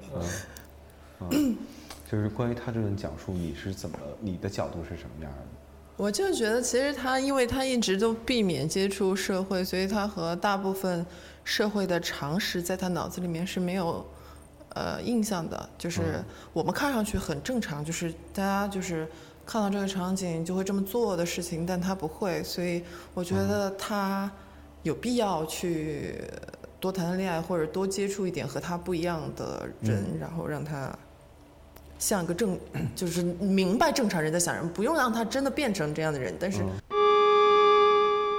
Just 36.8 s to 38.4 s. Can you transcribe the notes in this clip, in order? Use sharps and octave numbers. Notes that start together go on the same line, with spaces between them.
G#4 D6